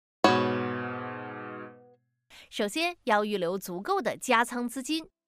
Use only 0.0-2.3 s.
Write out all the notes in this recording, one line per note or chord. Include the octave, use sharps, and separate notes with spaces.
G#2 B2 B3 F#4 C#5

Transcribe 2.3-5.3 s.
首先要预留足够的加仓资金。